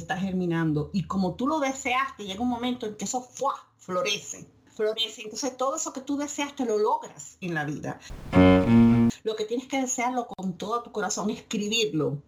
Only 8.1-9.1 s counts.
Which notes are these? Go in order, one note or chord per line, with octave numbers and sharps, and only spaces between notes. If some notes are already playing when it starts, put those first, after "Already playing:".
F#2
A#2